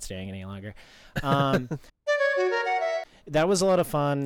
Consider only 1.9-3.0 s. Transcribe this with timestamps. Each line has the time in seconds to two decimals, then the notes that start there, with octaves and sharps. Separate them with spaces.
2.07 D5
2.19 C#5
2.37 F#4
2.51 A#4
2.65 F#5
2.80 E5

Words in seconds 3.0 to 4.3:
that was a lot of fun.